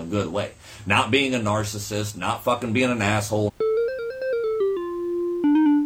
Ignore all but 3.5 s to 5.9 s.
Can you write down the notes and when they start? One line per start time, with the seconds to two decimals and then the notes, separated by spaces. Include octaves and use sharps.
3.60 A4
3.77 A#4
3.88 C5
3.99 A#4
4.10 C5
4.22 C5
4.33 A#4
4.44 A4
4.60 G4
4.77 F4
5.44 D4
5.55 D#4
5.66 D4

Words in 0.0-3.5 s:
in a good way. Not being a narcissist, not fucking being an asshole,